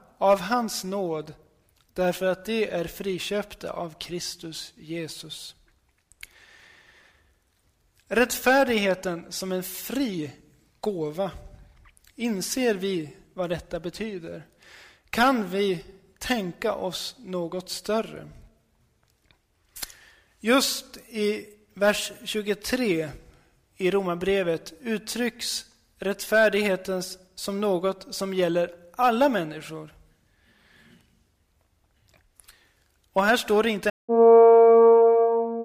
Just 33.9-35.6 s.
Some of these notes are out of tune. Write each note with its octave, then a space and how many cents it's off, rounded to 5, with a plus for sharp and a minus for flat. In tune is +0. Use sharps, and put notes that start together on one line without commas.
A#3 -25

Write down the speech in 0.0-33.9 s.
av hans nåd därför att de är friköpta av Kristus Jesus. Rättfärdigheten som en fri gåva. Inser vi vad detta betyder? Kan vi tänka oss något större? Just i vers 23 i Romarbrevet uttrycks rättfärdigheten som något som gäller alla människor. Och här står det inte